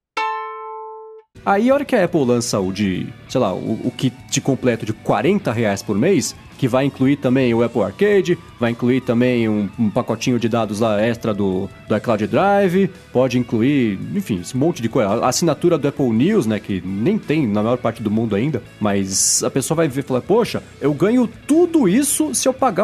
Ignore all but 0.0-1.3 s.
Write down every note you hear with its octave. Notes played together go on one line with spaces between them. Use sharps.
A4 A5 C6 E6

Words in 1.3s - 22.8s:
Aí a hora que a Apple lança o de, sei lá, o, kit completo de 40 reais por mês, que vai incluir também o Apple Arcade, vai incluir também um, um pacotinho de dados lá extra do, do iCloud Drive, pode incluir, enfim, esse monte de coisa. A assinatura do Apple News, né, que nem tem na maior parte do mundo ainda, mas a pessoa vai ver e falar, poxa, eu ganho tudo isso se eu pagar